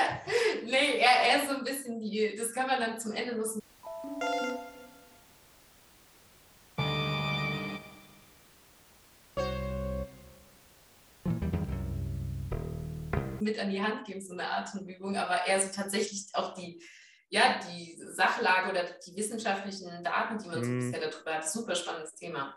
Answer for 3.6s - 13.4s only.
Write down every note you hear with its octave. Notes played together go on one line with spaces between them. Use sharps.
E5 A5 B5
C#4 D4
B4 C5 F5 A5
B3 C#4
D2 G2 D#3 D#5 D6
C2 F#4 C5 C#5
A#2 E3 F3
D#2 E3 G3
E2 G2 D#3 G3
C2 F#2
D#1
C2